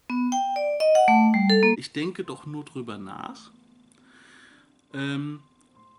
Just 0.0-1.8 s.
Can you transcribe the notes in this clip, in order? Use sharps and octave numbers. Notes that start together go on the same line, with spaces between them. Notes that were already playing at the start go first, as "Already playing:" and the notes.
B3
G5
D5
D#5
F#5
A3
G3
A4
A#3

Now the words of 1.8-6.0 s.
Ich denke doch nur drüber nach. Ähm,